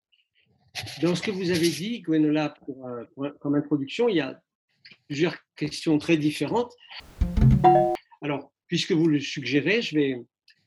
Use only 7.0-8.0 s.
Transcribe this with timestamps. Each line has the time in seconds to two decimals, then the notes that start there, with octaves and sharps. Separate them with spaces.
7.21 F3
7.37 C3 A3
7.51 D3 F#3
7.64 F4 F#5 B5
7.75 D#5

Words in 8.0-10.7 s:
Alors, puisque vous le suggérez, je vais